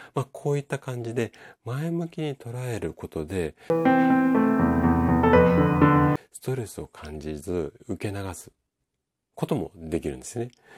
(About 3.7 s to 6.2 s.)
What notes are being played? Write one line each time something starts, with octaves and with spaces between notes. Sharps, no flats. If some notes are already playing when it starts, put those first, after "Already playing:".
Already playing: E3
C4
C4
A3
E2
E2
E2
A4
F2 B4
D3
D3